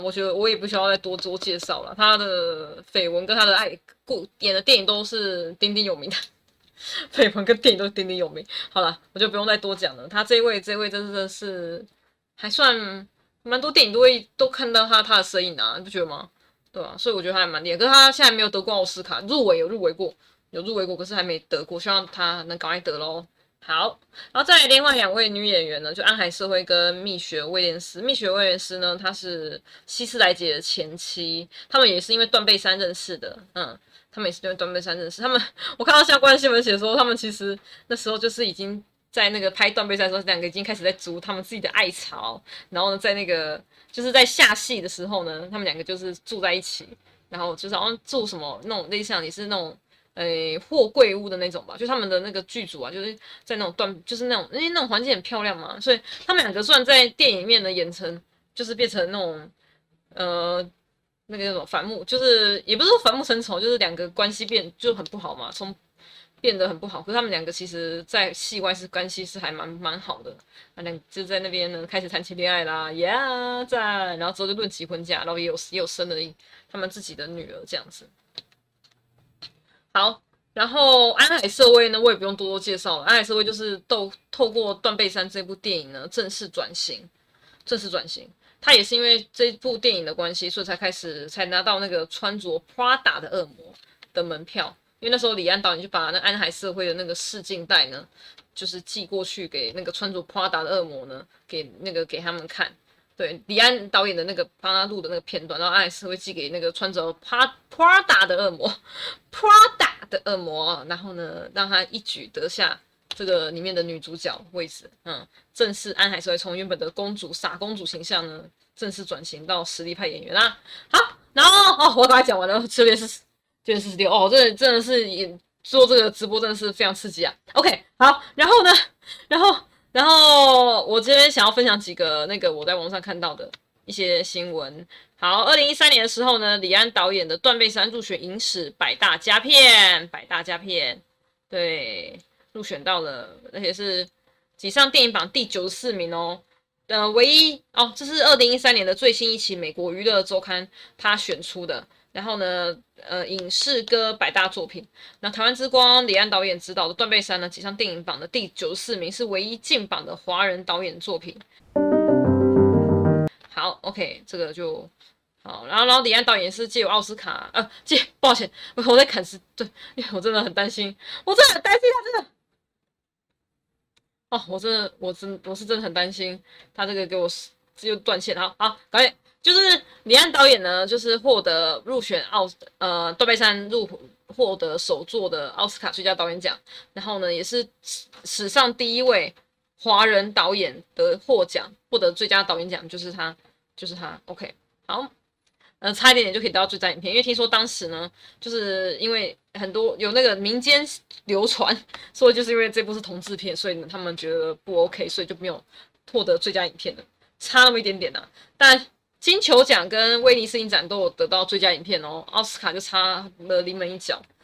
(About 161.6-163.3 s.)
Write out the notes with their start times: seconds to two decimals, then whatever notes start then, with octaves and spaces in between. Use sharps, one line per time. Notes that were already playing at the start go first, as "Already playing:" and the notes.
161.76 G3 D4
161.92 G3 D#4
162.08 C3 D4
162.25 G2 C4
162.40 G3
162.56 G2
162.73 D#3 A#3
162.89 G2
163.05 D#3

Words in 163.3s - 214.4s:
好，OK，这个就 好。然后，然后李安导演是借由奥斯卡，呃，借，抱歉，我在砍时，对，因为我真的很担心，我真的很担心他真的，哦，我真的，我真，我是真的很担心他这个给我又断线。好好，导演。就是李安导演呢，就是获得入选奥呃断背山入获得首座的奥斯卡最佳导演奖，然后呢，也是史史上第一位华人导演得获奖获得最佳导演奖，就是他，就是他。OK，好，呃，差一点点就可以得到最佳影片，因为听说当时呢，就是因为很多有那个民间流传 说，就是因为这部是同志片，所以呢他们觉得不 OK，所以就没有 获得最佳影片的，差那么一点点呢、但。金球奖跟威尼斯影展都有得到最佳影片哦，奥斯卡就差了临门一脚，